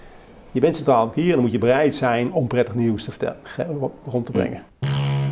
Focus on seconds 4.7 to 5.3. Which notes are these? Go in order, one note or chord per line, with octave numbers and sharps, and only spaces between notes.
C#2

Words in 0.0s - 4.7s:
Je bent centrale bankier en dan moet je bereid zijn om prettig nieuws te vertellen, rond te brengen.